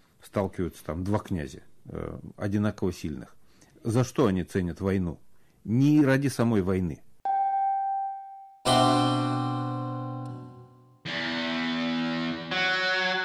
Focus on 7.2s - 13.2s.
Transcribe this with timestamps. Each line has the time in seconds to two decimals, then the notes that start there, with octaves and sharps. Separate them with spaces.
7.25 G5
8.66 B2 C4 D4 F#4 E5 C6
11.06 E2 E3
12.51 F#3